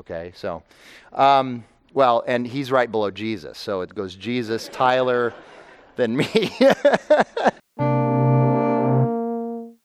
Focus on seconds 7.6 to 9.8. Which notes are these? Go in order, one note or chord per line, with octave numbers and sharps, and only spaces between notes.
C3 A#3 D4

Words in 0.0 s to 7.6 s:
Okay? So, um, well, and he's right below Jesus. So it goes Jesus, Tyler, then me.